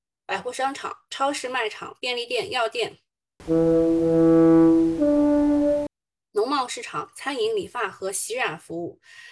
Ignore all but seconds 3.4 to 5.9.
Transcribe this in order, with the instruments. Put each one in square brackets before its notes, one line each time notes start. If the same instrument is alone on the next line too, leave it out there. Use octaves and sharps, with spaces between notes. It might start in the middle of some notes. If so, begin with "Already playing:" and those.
[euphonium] E3
E3
D4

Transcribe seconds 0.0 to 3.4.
百货商场、超市卖场、便利店、药店、